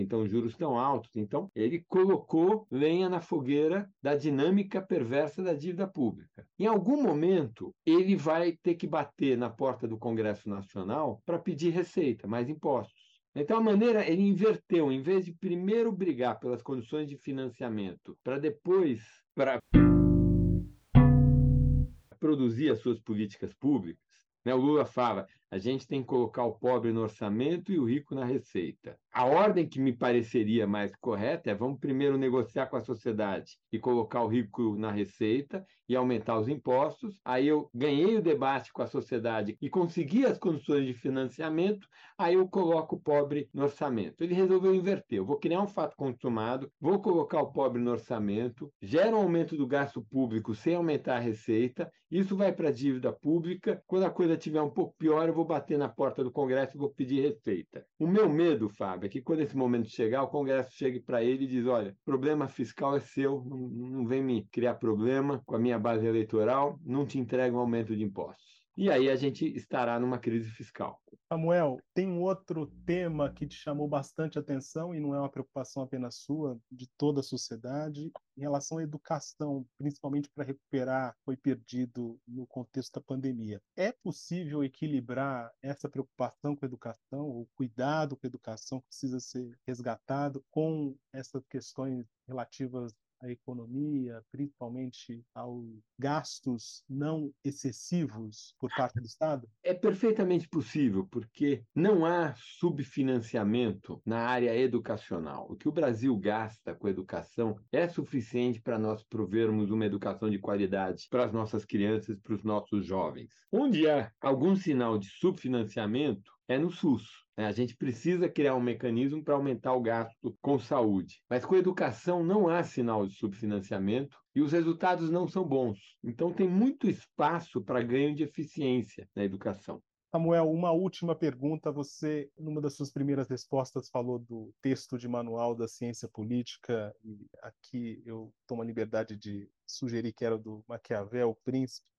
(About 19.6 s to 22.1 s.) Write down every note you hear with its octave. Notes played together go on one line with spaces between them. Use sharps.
G1 B2 F3 D4
D#1 C#3 B3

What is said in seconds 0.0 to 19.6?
então juros estão altos. Então, ele colocou lenha na fogueira da dinâmica perversa da dívida pública. Em algum momento, ele vai ter que bater na porta do Congresso Nacional para pedir receita, mais impostos. Então, a maneira, ele inverteu, em vez de primeiro brigar pelas condições de financiamento, para depois para